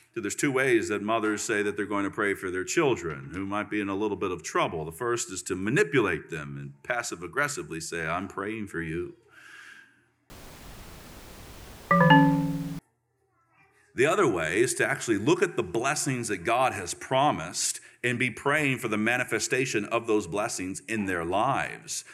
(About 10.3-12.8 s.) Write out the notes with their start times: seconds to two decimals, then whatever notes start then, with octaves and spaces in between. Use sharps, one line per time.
11.91 F3
12.01 D#3
12.10 C#4